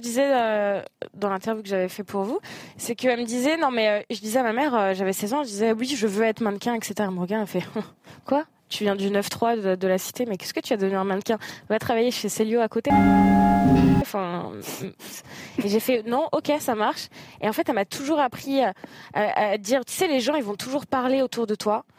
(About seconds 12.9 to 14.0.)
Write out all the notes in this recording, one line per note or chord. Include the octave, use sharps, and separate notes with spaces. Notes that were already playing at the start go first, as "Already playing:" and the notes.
Already playing: G2 G3 C#4 F5 G#5
F2 C#3 G3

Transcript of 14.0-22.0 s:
Enfin, et j'ai fait non, ok, ça marche. Et en fait, elle m'a toujours appris à, à- dire, tu sais, les gens, ils vont toujours parler autour de toi.